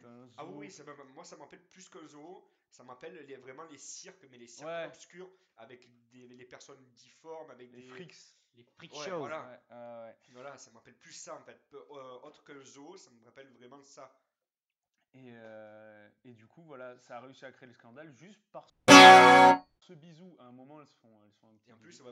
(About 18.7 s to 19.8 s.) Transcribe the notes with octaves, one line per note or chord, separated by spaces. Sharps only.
B2 F#3 C#4